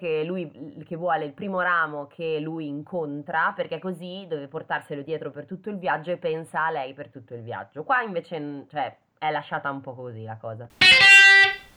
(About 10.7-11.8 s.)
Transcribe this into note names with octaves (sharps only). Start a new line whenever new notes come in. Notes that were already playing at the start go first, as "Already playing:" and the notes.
F#4
C5
G4